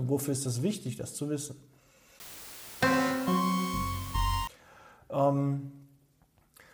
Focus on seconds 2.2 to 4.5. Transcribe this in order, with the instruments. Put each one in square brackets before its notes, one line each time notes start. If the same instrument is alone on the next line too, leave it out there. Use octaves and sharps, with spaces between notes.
[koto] C4 [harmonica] C#4 F#4 B4
[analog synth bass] F#3 [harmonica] C6 C#6
[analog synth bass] F#1
[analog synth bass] F#1 [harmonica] A#5 C6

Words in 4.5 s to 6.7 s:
Ähm,